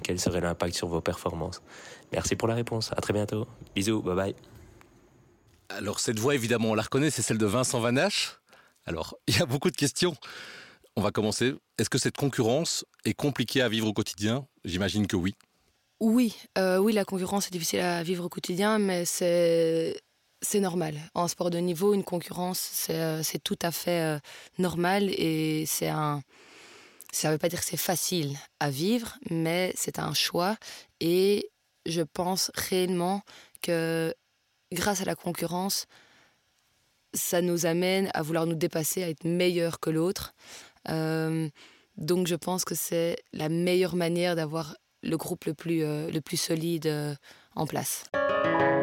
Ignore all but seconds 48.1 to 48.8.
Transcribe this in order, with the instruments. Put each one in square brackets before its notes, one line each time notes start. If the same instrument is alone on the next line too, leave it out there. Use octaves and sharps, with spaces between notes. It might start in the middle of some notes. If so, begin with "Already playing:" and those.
[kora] C#4 [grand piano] D5
[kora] G#3
[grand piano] D5
[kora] E3
[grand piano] G#5 B5
[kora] C#3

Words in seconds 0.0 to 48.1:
quel serait l'impact sur vos performances. Merci pour la réponse, à très bientôt. Bisous, bye bye. Alors cette voix évidemment on la reconnaît, c'est celle de Vincent Vanache. Alors il y a beaucoup de questions. On va commencer. Est-ce que cette concurrence est compliquée à vivre au quotidien? J'imagine que oui. Oui, euh, oui, la concurrence est difficile à vivre au quotidien, mais c'est c'est normal. En sport de niveau, une concurrence, c'est euh, tout à fait euh, normal et c'est un. Ça ne veut pas dire que c'est facile à vivre, mais c'est un choix et je pense réellement que grâce à la concurrence, ça nous amène à vouloir nous dépasser, à être meilleur que l'autre. Euh, donc je pense que c'est la meilleure manière d'avoir le groupe le plus, euh, le plus solide euh, en place.